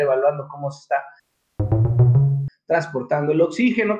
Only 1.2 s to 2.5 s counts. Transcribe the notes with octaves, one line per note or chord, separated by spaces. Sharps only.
G#2
A2
A#2
B2
C#3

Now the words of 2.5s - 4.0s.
transportando el oxígeno,